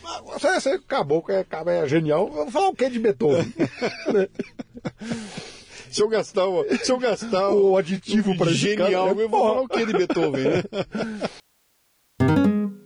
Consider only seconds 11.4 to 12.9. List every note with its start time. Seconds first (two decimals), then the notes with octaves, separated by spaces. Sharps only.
12.20 C3
12.28 D#3
12.36 C#4
12.44 G#3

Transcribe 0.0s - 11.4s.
você, você acabou é, é genial. Vou falar o que de Beethoven? se eu gastar, o, se eu gastar o aditivo para genial, cara, eu vou falar o que de Beethoven, né?